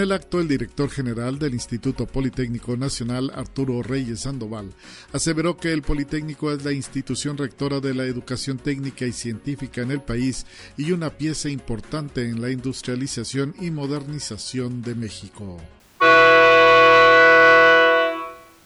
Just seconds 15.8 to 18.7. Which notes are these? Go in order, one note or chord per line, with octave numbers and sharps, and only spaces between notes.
E4 F#4 B4